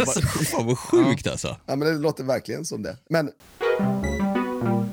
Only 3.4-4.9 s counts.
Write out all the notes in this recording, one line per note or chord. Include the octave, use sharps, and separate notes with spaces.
F#4 G#4 A#4 B4 D#5
C3 G3
D2 C#3 B6
G3
B3 F#4 B4
A#2 G3